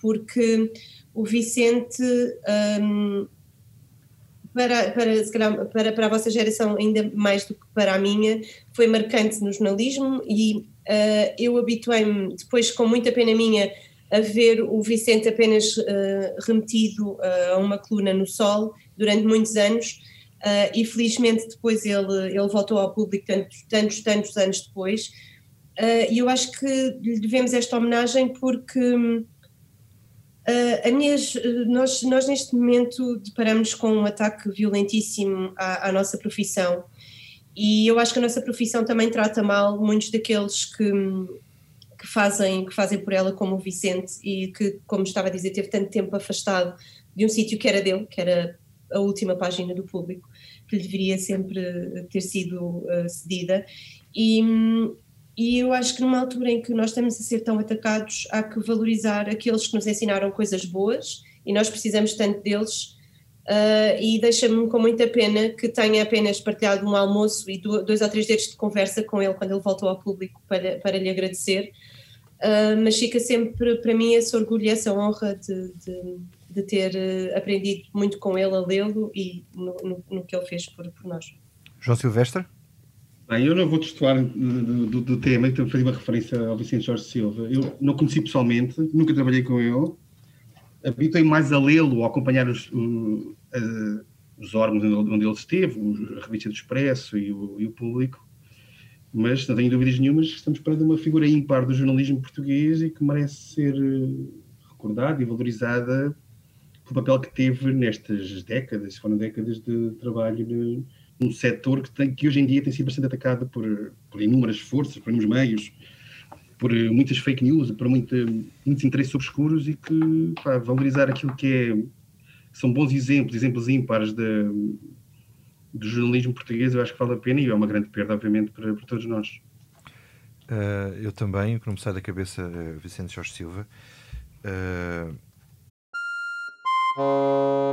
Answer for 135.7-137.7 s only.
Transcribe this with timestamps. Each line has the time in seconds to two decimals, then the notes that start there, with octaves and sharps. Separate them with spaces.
135.94 F6
136.65 C6
136.97 C#3